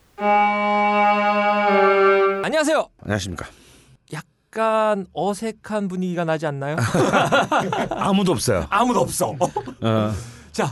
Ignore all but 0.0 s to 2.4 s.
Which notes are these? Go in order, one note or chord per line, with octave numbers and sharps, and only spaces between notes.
G#3
G3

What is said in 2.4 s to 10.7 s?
안녕하세요. 안녕하십니까. 약간 어색한 분위기가 나지 않나요? 아무도 없어요. 아무도 없어. 어, 자,